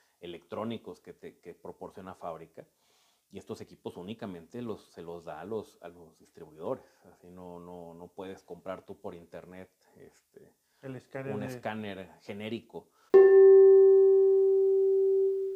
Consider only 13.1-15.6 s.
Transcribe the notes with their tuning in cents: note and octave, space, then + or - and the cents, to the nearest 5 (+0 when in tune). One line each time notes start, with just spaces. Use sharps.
G4 -20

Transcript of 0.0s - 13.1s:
electrónicos que, te, que proporciona fábrica. Y estos equipos únicamente los, se los da a los, a los distribuidores. Así no, no, no puedes comprar tú por internet este, El escáner un escáner genérico